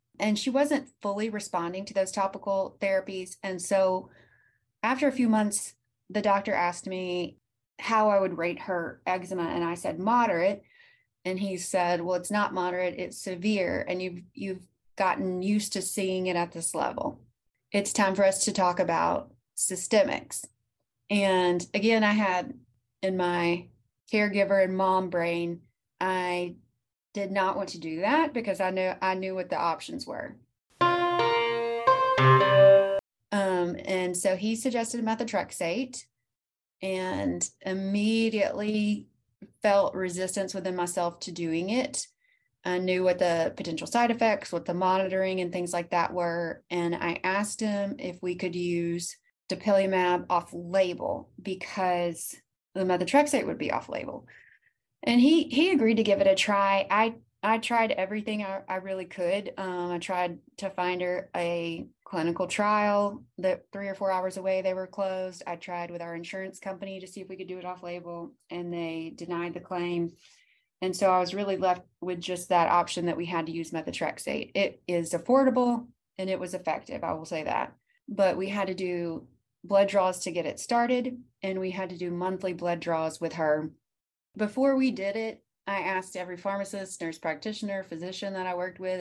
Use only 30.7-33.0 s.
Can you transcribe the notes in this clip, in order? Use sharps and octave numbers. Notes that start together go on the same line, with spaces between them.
F4
A#3
C5
C3
G3